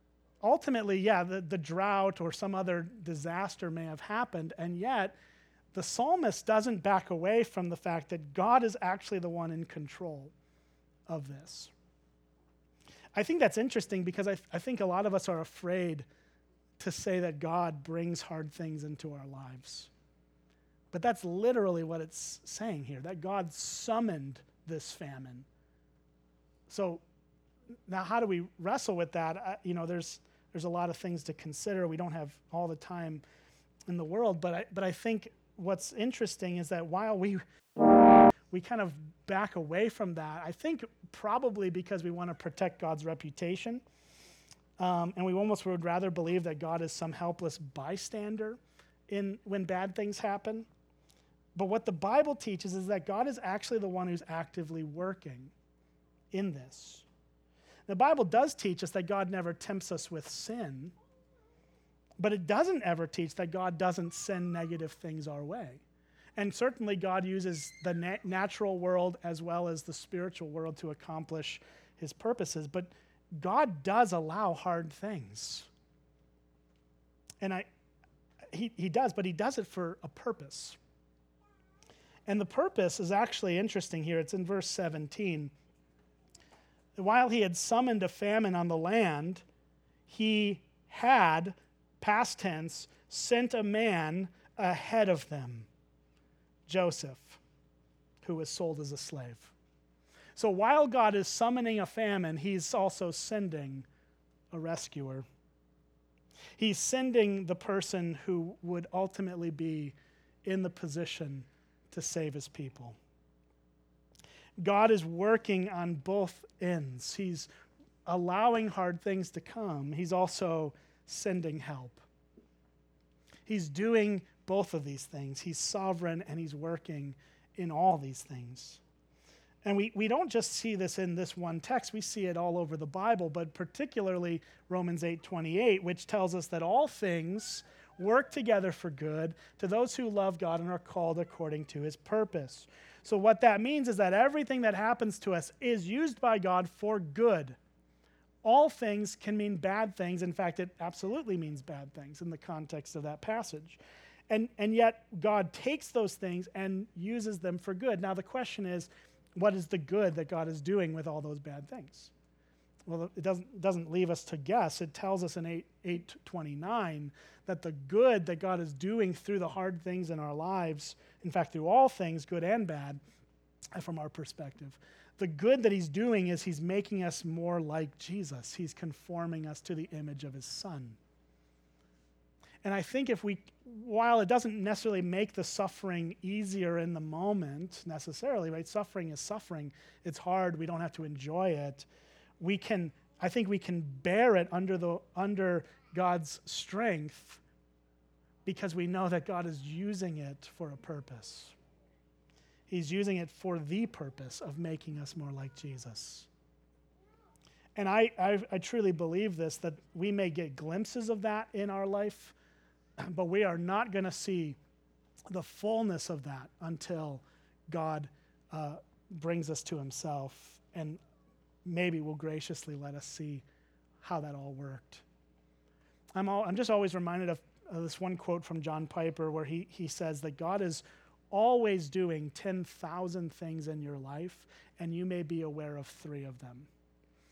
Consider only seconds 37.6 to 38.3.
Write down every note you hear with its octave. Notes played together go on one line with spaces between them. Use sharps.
G#2 D#3 G3 A#3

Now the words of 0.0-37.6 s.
ultimately, yeah, the, the drought or some other disaster may have happened. And yet, the psalmist doesn't back away from the fact that God is actually the one in control of this. I think that's interesting because I, I think a lot of us are afraid to say that God brings hard things into our lives. But that's literally what it's saying here that God summoned this famine. So now how do we wrestle with that? you know, there's there's a lot of things to consider. We don't have all the time in the world. But I, but I think what's interesting is that while we,